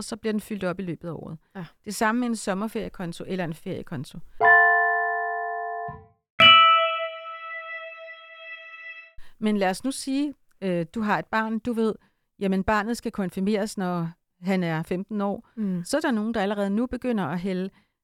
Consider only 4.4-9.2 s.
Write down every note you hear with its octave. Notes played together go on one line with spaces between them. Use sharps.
A4 F5 G5 B5 C6 A6
E5 D7 F#7